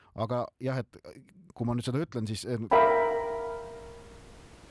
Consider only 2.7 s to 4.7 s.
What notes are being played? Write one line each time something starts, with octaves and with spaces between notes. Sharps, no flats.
A#4 E5 F5 G5 B5